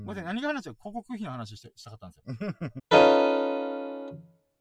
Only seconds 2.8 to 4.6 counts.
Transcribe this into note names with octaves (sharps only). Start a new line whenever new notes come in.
C#4 D#4 F4 A4 B4